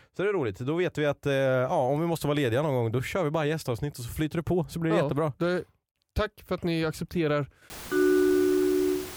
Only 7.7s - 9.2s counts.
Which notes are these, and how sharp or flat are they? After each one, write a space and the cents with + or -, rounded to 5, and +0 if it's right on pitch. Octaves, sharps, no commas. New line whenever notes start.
D4 +30 F#4 +0